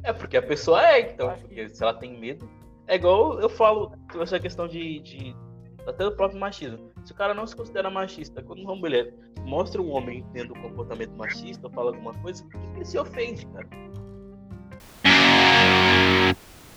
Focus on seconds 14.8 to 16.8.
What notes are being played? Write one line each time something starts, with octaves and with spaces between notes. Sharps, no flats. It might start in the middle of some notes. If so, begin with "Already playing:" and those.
F#2 A#3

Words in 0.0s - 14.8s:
É porque a pessoa é, então, porque se ela tem medo. É igual eu falo essa questão de, de. Até do próprio machismo. Se o cara não se considera machista, quando uma mulher mostra um homem tendo um comportamento machista ou fala alguma coisa, que que ele se ofende, cara?